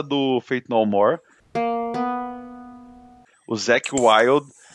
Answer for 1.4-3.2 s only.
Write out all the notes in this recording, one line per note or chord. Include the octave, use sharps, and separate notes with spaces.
A#3
B3